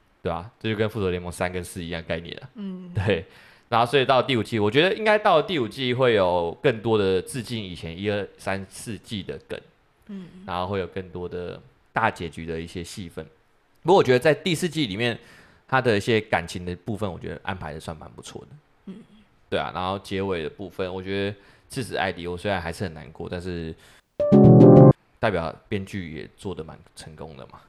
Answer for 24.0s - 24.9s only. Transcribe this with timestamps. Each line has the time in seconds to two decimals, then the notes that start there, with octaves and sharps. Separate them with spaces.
24.20 D5
24.32 C#3 G#3 C#4 F#4
24.44 B2 E3
24.60 D4 F4 G4 C5 D5
24.76 C#3 C5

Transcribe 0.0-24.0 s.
对啊，这就跟复仇联盟三跟四一样概念了。嗯，对。然后，所以到第五季，我觉得应该到第五季会有更多的致敬以前一二三四季的梗。嗯，然后会有更多的大结局的一些戏份。不过，我觉得在第四季里面，他的一些感情的部分，我觉得安排的算蛮不错的。嗯。对啊，然后结尾的部分，我觉得致死艾迪，我虽然还是很难过，但是